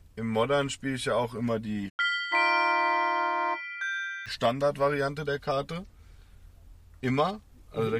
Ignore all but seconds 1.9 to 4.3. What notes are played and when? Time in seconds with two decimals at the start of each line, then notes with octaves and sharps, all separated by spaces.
1.99 F6 B6 G7
2.32 D#4 F4 B6 D7
3.81 G6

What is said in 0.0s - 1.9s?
im Modern spiele ich ja auch immer die